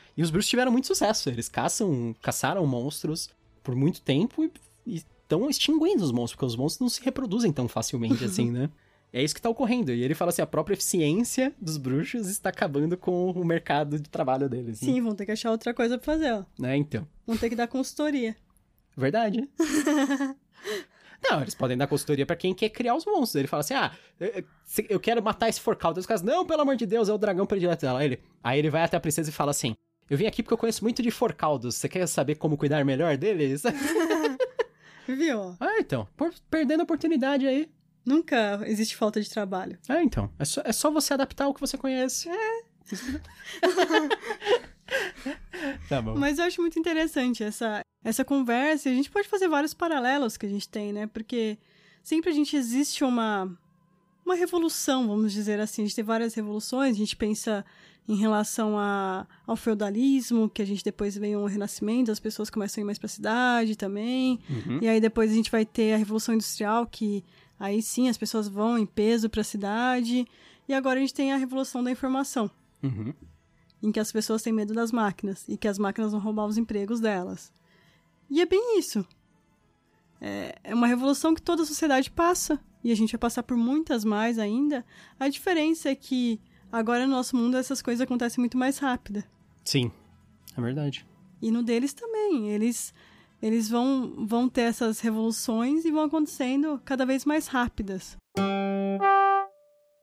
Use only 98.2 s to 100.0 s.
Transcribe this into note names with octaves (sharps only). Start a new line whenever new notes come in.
G3 G4
G4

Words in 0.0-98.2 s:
E os bruxos tiveram muito sucesso, eles caçam, caçaram monstros por muito tempo e estão extinguindo os monstros, porque os monstros não se reproduzem tão facilmente assim, né? É isso que tá ocorrendo. E ele fala assim: a própria eficiência dos bruxos está acabando com o mercado de trabalho deles. Né? Sim, vão ter que achar outra coisa pra fazer, ó. Né, então. Vão ter que dar consultoria. Verdade. Não, eles podem dar consultoria para quem quer criar os monstros. Ele fala assim: ah, eu quero matar esse forcaldo. Os caras, não, pelo amor de Deus, é o dragão predileto dela. Aí ele, aí ele vai até a princesa e fala assim: eu vim aqui porque eu conheço muito de forcaldos. Você quer saber como cuidar melhor deles? Viu? Ah, então. Por, perdendo a oportunidade aí. Nunca existe falta de trabalho. Ah, então. É só, é só você adaptar o que você conhece. É. tá bom. Mas eu acho muito interessante essa, essa conversa, a gente pode fazer vários paralelos que a gente tem, né? Porque sempre a gente existe uma uma revolução, vamos dizer assim. A gente tem várias revoluções, a gente pensa em relação a, ao feudalismo, que a gente depois vem um renascimento, as pessoas começam a ir mais para a cidade também. Uhum. E aí depois a gente vai ter a revolução industrial, que aí sim as pessoas vão em peso para a cidade. E agora a gente tem a revolução da informação, Uhum. Em que as pessoas têm medo das máquinas e que as máquinas vão roubar os empregos delas. E é bem isso. É, é uma revolução que toda a sociedade passa. E a gente vai passar por muitas mais ainda. A diferença é que agora no nosso mundo essas coisas acontecem muito mais rápida. Sim, é verdade. E no deles também. Eles, eles vão, vão ter essas revoluções e vão acontecendo cada vez mais rápidas.